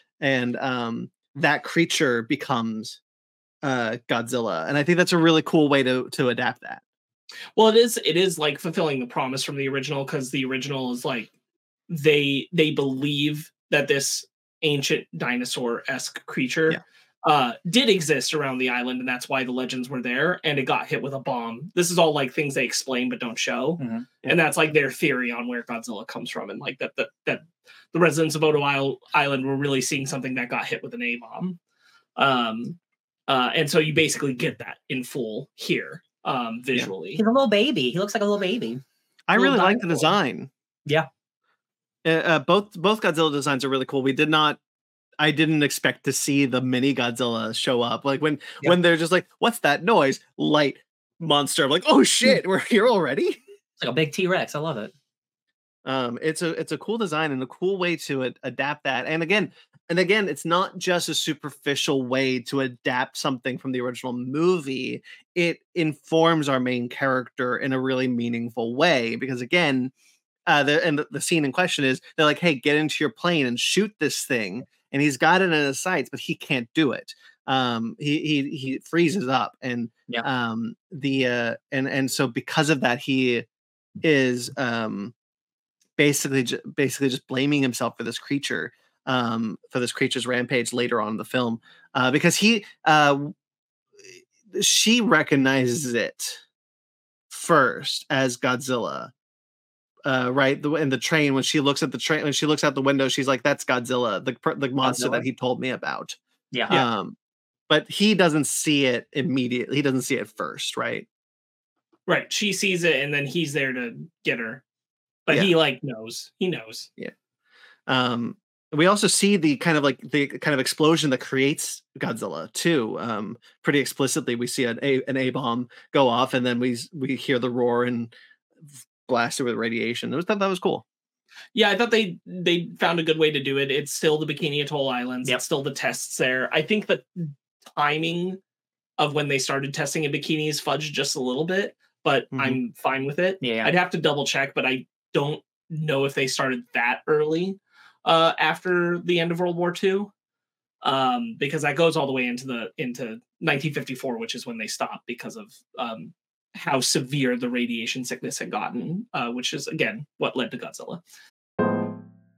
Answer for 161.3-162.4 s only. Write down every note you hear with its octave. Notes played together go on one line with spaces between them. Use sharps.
A2 F3 G#3 B3 C5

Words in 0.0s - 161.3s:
and um, that creature becomes uh, Godzilla. And I think that's a really cool way to to adapt that. Well, it is. It is like fulfilling the promise from the original because the original is like they they believe that this ancient dinosaur esque creature Yeah. uh, did exist around the island, and that's why the legends were there. And it got hit with a bomb. This is all like things they explain but don't show, Mhm. and that's like their theory on where Godzilla comes from, and like that that that the residents of Odo Isle- Island were really seeing something that got hit with an A bomb. Um, uh, and so you basically get that in full here um, visually. He's a little baby. He looks like a little baby. I Little really like the design. Yeah. Uh, uh, both both Godzilla designs are really cool. We did not. I didn't expect to see the mini Godzilla show up. Like when Yeah. when they're just like, "What's that noise?" Light monster. I'm like, "Oh shit, we're here already." It's like a big T Rex. I love it. Um, it's a it's a cool design and a cool way to adapt that. And again, and again, it's not just a superficial way to adapt something from the original movie. It informs our main character in a really meaningful way because again, uh, the and the, scene in question is they're like, "Hey, get into your plane and shoot this thing," and he's got it in his sights, but he can't do it. Um, he he he freezes up, and Yeah. um, the uh, and and so because of that, he is um basically ju- basically just blaming himself for this creature um for this creature's rampage later on in the film uh because he uh she recognizes it first as Godzilla uh right the, in the train when she looks at the train when she looks out the window she's like that's Godzilla the the monster Godzilla? that he told me about Yeah. um but he doesn't see it immediately he doesn't see it first right Right. She sees it and then he's there to get her. But Yeah. he like knows. He knows. Yeah. Um we also see the kind of like the kind of explosion that creates Godzilla too. Um, pretty explicitly, we see an a an a bomb go off, and then we we hear the roar and blasted with radiation. It was thought that was cool. Yeah, I thought they they found a good way to do it. It's still the Bikini Atoll Islands. Yep. It's still the tests there. I think the timing of when they started testing in bikinis fudged just a little bit, but Mhm. I'm fine with it. Yeah. I'd have to double check, but I don't know if they started that early uh, after the end of World War II, um, because that goes all the way into the into 1954, which is when they stopped because of um, how severe the radiation sickness had gotten, uh, which is again what led to Godzilla.